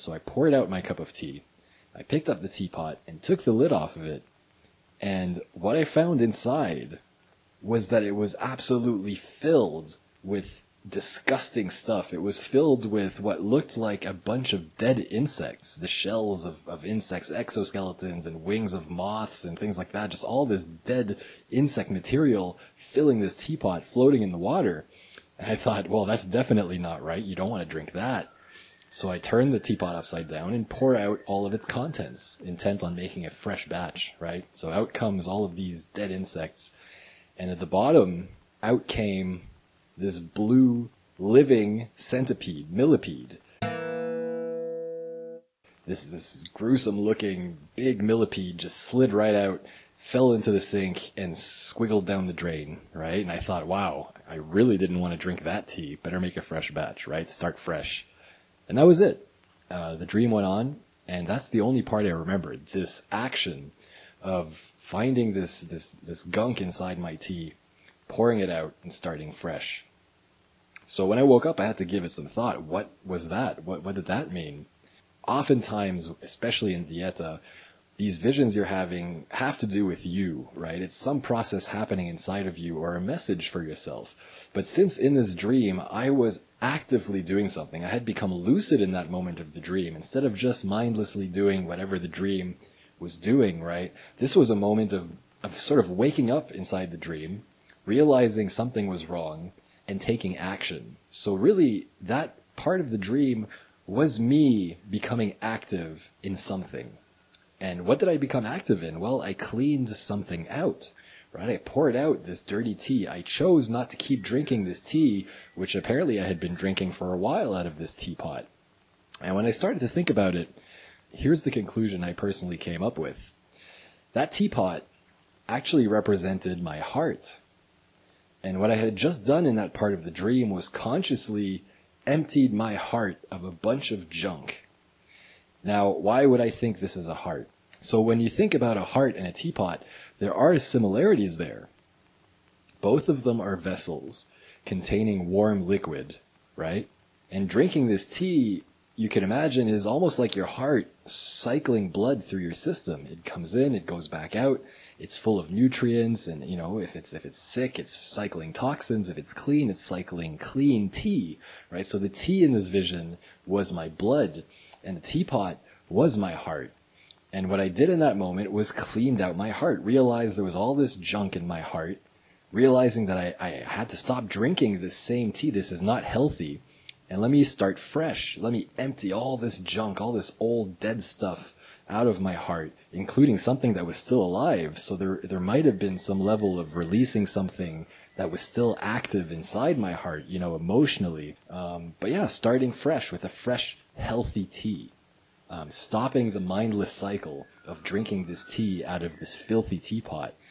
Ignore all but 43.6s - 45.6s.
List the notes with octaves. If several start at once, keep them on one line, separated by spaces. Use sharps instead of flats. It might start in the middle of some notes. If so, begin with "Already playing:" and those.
E3 A#3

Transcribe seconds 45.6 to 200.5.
This, this gruesome looking big millipede just slid right out, fell into the sink and squiggled down the drain, right? And I thought, wow, I really didn't want to drink that tea. Better make a fresh batch, right? Start fresh. And that was it. Uh, the dream went on, and that's the only part I remembered. This action of finding this, this, this gunk inside my tea, pouring it out and starting fresh. So when I woke up, I had to give it some thought. What was that? What, what did that mean? Oftentimes, especially in Dieta, these visions you're having have to do with you, right? It's some process happening inside of you or a message for yourself. But since in this dream, I was actively doing something, I had become lucid in that moment of the dream instead of just mindlessly doing whatever the dream was doing, right? This was a moment of, of sort of waking up inside the dream, realizing something was wrong, and taking action. So really, that part of the dream was me becoming active in something. And what did I become active in? Well, I cleaned something out. Right? I poured out this dirty tea. I chose not to keep drinking this tea, which apparently I had been drinking for a while out of this teapot. And when I started to think about it, here's the conclusion I personally came up with. That teapot actually represented my heart. And what I had just done in that part of the dream was consciously emptied my heart of a bunch of junk. Now, why would I think this is a heart? So when you think about a heart and a teapot, there are similarities there. Both of them are vessels containing warm liquid, right? And drinking this tea, you can imagine, is almost like your heart cycling blood through your system. It comes in, it goes back out, it's full of nutrients and you know if it's if it's sick it's cycling toxins if it's clean it's cycling clean tea right so the tea in this vision was my blood and the teapot was my heart. And what i did in that moment was cleaned out my heart. Realized there was all this junk in my heart. Realizing that i, I had to stop drinking this same tea. This is not healthy. And let me start fresh. Let me empty all this junk all this old dead stuff out of my heart, including something that was still alive. So there, there might have been some level of releasing something that was still active inside my heart, you know, emotionally. Um, but yeah, starting fresh with a fresh, healthy tea. Um, stopping the mindless cycle of drinking this tea out of this filthy teapot